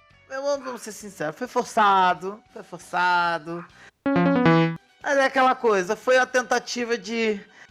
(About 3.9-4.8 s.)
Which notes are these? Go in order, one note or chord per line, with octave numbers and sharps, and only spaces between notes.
C#4
F3
C#4
B3
E3